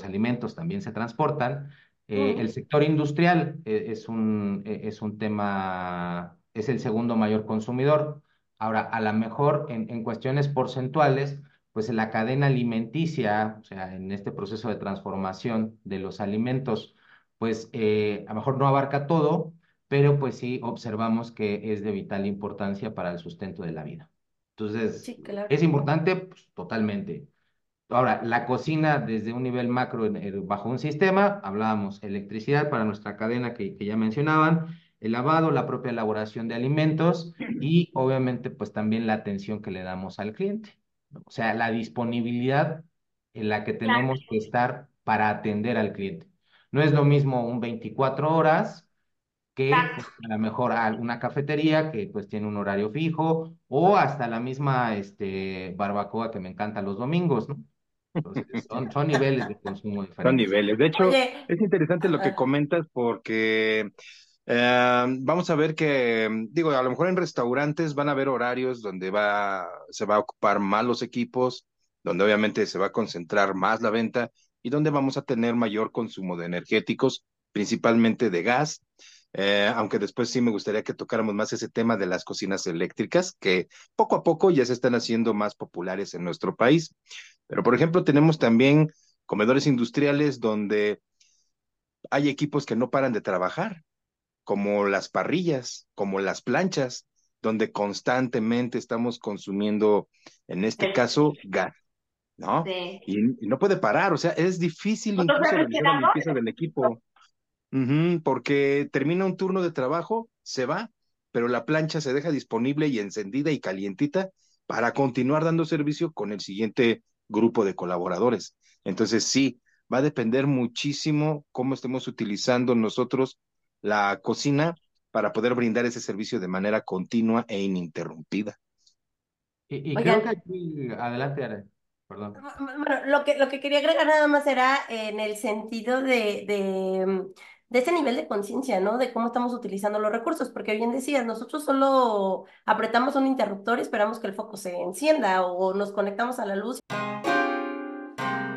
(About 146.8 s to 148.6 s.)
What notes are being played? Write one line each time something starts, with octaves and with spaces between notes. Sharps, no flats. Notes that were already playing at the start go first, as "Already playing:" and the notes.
C3 G#3 D#5
C4 D4 F4 G4 G#4 C#5
C3 G3 G#3 A#3 C4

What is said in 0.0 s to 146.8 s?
alimentos también se transportan, eh, el sector industrial eh, es un, es un tema, es el segundo mayor consumidor. Ahora, a lo mejor en, en cuestiones porcentuales, pues en la cadena alimenticia, o sea, en este proceso de transformación de los alimentos, pues eh, a lo mejor no abarca todo, pero pues sí observamos que es de vital importancia para el sustento de la vida. Entonces, ¿es importante? Pues totalmente. Ahora, la cocina desde un nivel macro bajo un sistema, hablábamos electricidad para nuestra cadena que, que ya mencionaban, el lavado, la propia elaboración de alimentos y obviamente pues también la atención que le damos al cliente. O sea, la disponibilidad en la que tenemos que estar para atender al cliente. No es lo mismo un 24 horas que pues, a lo mejor una cafetería que pues tiene un horario fijo o hasta la misma este, barbacoa que me encanta los domingos, ¿no? Entonces, son, niveles de consumo diferentes. Son niveles. De hecho, es interesante lo que comentas porque eh, vamos a ver que, digo, a lo mejor en restaurantes van a haber horarios donde va, se va a ocupar más los equipos, donde obviamente se va a concentrar más la venta y donde vamos a tener mayor consumo de energéticos, principalmente de gas. Eh, aunque después sí me gustaría que tocáramos más ese tema de las cocinas eléctricas, que poco a poco ya se están haciendo más populares en nuestro país. Pero, por ejemplo, tenemos también comedores industriales donde hay equipos que no paran de trabajar como las parrillas, como las planchas, donde constantemente estamos consumiendo, en este caso, gas, ¿no? Sí. Y, no puede parar, o sea, es difícil incluso la limpieza del equipo, porque termina un turno de trabajo, se va, pero la plancha se deja disponible y encendida y calientita para continuar dando servicio con el siguiente grupo de colaboradores. Entonces, sí, va a depender muchísimo cómo estemos utilizando nosotros la cocina para poder brindar ese servicio de manera continua e ininterrumpida. Y, creo que aquí, adelante, perdón. Bueno, lo que, lo que quería agregar nada más era en el sentido de, de, de ese nivel de conciencia, ¿no? De cómo estamos utilizando los recursos, porque bien decías, nosotros solo apretamos un interruptor y esperamos que el foco se encienda, o nos conectamos a la luz